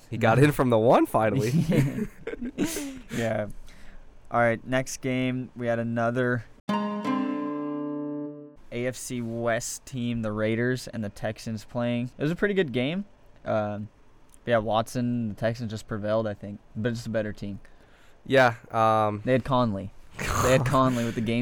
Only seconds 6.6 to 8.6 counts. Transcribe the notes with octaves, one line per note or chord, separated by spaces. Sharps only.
G#3 A#5
D3 C4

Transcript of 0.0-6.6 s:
He got in from the one finally. yeah. All right. Next game, we had another